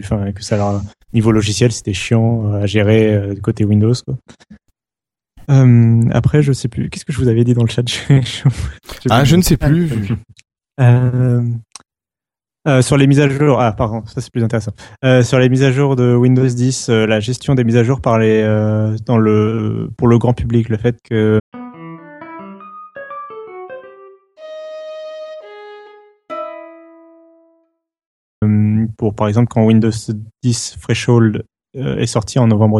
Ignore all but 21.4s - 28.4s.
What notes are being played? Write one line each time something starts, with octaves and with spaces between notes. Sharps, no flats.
B3
E3
D4
E4
G3
D#6
C#5
D6
A4
F#4
C5
G4
D#5
G#4
E4 D#5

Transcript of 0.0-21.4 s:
enfin, que ça leur, niveau logiciel, c'était chiant euh, à gérer côté Windows. Quoi. Euh, après, je sais plus. Qu'est-ce que je vous avais dit dans le chat? Je- je- Ah, je ne sais plus. Euh, euh, sur les mises à jour, ah pardon, ça c'est plus intéressant. Euh, sur les mises à jour de Windows 10, euh, la gestion des mises à jour par les euh, dans le pour le grand public, le fait que